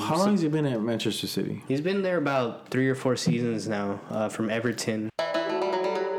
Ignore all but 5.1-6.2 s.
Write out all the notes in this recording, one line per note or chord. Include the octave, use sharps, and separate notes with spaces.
E3 E4
D5
E3 E4
G4
A3 F#4
G3
F#3 F#4
G3 A4
F#3 G4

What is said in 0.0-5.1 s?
How long has he been at Manchester City? He's been there about three or four seasons now, uh, from Everton.